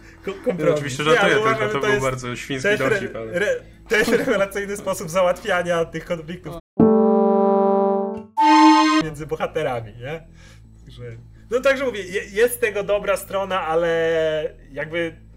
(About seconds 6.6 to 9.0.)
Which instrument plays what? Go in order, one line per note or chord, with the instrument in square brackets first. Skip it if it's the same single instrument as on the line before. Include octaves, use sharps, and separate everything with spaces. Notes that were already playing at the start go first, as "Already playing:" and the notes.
[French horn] G3 [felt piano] A3
[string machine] D#4 C6 [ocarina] A5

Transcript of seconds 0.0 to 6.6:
kompromis. Ja oczywiście żartuję, ja, tylko to, to był bardzo świński dowcip, ale... Re, to jest rewelacyjny sposób załatwiania tych konfliktów o.